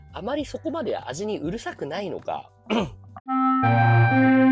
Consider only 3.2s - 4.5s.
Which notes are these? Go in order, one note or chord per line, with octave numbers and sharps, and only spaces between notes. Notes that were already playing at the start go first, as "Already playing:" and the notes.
C4
A#2 G5
C4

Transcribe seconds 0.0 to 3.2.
あまりそこまで味にうるさくないのか、